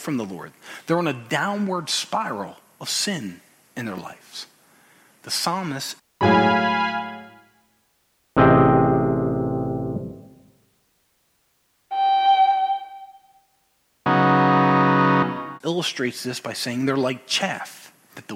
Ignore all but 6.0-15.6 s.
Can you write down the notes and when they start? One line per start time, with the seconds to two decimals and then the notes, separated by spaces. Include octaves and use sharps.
6.21 A2 F#3 G#3 F5 G#5 B5
8.37 A1 C3 C4 G#4 D#5 G5
11.94 G5
14.06 C#3 F#3 B3 D#4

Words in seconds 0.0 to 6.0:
from the Lord. They're on a downward spiral of sin in their lives. The psalmist